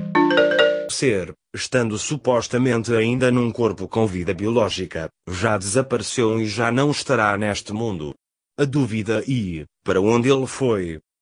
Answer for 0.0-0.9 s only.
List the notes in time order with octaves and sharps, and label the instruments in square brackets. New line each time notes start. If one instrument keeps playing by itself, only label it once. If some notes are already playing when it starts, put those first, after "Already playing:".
Already playing: [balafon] E3 G3
D4 F4
C5
A#4 D5
C5
A#4 D5